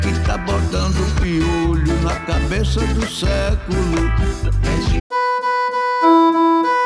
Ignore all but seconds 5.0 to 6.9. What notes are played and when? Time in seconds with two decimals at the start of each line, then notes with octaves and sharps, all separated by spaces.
5.11 B4
5.42 B4
5.72 B4
6.02 E4
6.33 E4
6.64 B4